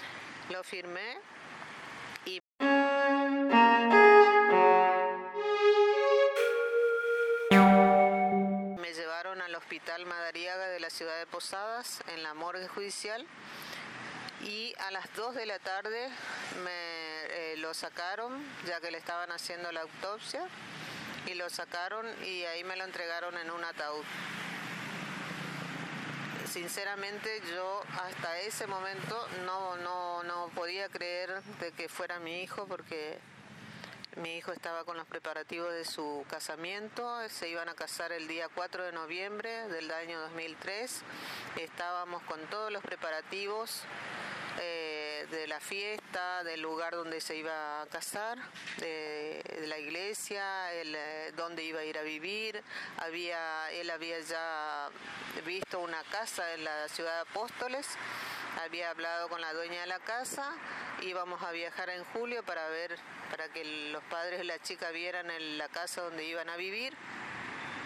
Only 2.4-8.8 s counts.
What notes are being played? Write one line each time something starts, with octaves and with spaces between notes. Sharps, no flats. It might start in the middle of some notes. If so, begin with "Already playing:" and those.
C#4
A#3
G#4
F#3
G#4
C#5
A#4
G3 F#5